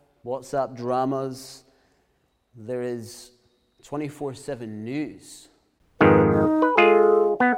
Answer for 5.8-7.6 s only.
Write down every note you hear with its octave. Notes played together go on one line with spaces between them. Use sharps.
F2 G#2 D#3 B4
D#4
B4
G#3 F4 G#4 A4
B3 F#5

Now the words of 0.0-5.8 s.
WhatsApp dramas, there is 24 7 news